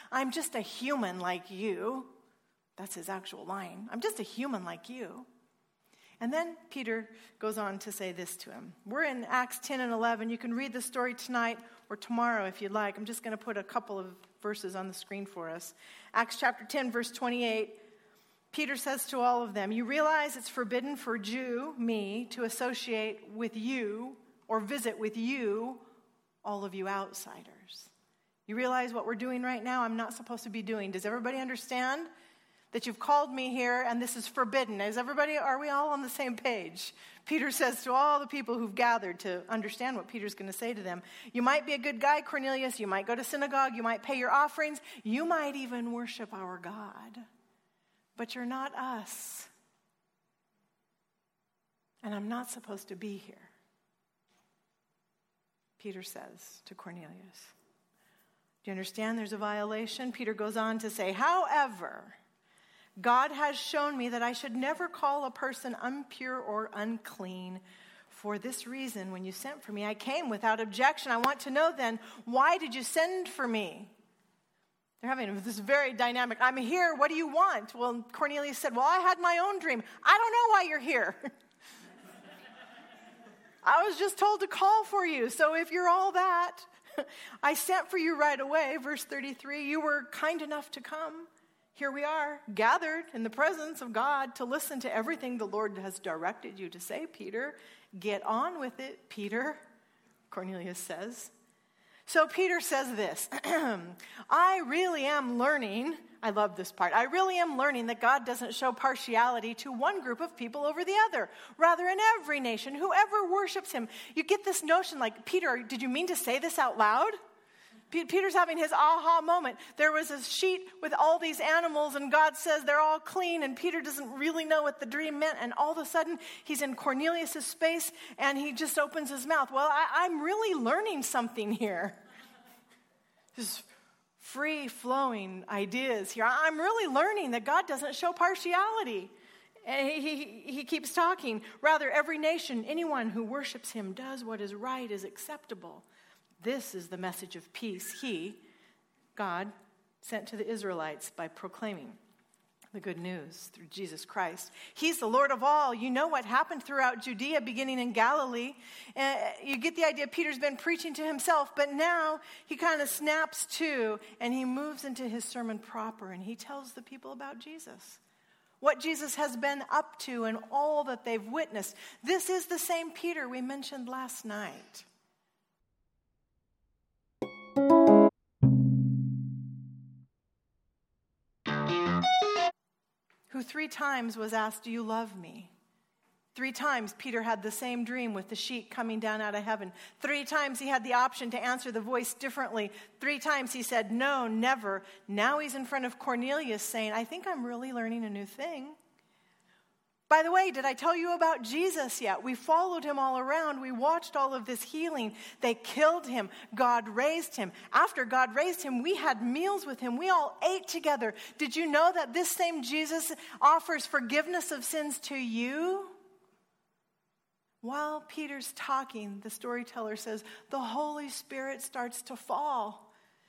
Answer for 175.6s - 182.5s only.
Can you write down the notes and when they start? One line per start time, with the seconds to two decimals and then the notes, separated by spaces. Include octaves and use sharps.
177.22 C#6
177.56 C#4
177.70 E4
177.87 G#3
178.43 C3 G#3 C4 C#4
181.47 D2
181.68 F3
181.86 F2
182.04 F#5
182.22 G#4
182.36 F#4 F5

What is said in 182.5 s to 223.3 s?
who three times was asked, Do you love me? Three times Peter had the same dream with the sheet coming down out of heaven. Three times he had the option to answer the voice differently. Three times he said, No, never. Now he's in front of Cornelius saying, I think I'm really learning a new thing. By the way, did I tell you about Jesus yet? We followed him all around. We watched all of this healing. They killed him. God raised him. After God raised him, we had meals with him. We all ate together. Did you know that this same Jesus offers forgiveness of sins to you? While Peter's talking, the storyteller says, the Holy Spirit starts to fall.